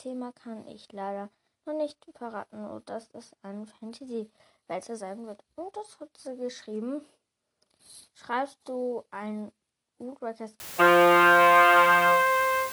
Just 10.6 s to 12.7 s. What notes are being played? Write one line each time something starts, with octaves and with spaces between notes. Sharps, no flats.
F3 C5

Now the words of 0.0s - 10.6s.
Thema kann ich leider noch nicht verraten, nur dass es eine Fantasy-Welt sein wird. Und das hat sie geschrieben. Schreibst du ein Woodwriters